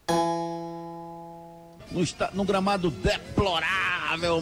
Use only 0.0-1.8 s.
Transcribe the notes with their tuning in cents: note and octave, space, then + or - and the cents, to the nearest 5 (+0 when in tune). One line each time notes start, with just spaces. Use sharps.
E3 +35 G#5 +0